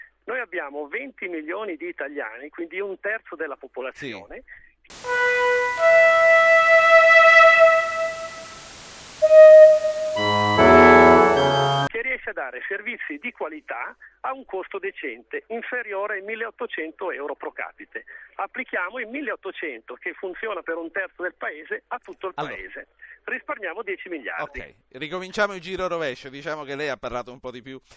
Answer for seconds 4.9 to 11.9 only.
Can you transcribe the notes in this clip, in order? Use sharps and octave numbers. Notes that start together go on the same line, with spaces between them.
B4
E5
D#5
G#2 B5
E2 E3 F#3 E4 A4
C#3 G6